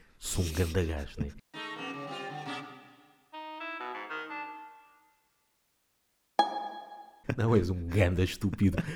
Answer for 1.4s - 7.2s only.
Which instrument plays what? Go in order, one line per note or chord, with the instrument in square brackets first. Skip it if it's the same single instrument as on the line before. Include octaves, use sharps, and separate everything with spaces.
[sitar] G#3 A3 D#4
F2 B2 A#3
C#3
G3 C4 F4
D3
B2 G#3 D4
[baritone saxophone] D#4
E4
B2
G#2
D#3
D4
[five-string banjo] G#5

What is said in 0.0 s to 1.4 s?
Sou um ganda gajo, né?